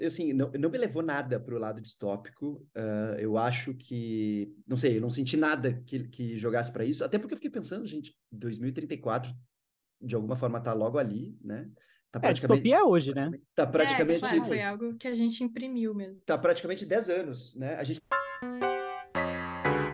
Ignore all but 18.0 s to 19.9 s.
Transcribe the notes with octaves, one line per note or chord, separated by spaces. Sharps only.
C#5 C6 E6 F6 A6
B3
G4 C5 F#5
F2 C#5 D#5 B6
C#2 D3 F#4 G#4 B4 B6